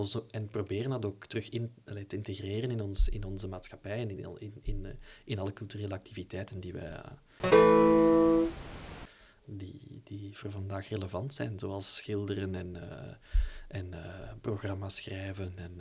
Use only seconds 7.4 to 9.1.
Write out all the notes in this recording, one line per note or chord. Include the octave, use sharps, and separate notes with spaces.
F#3
E3 A3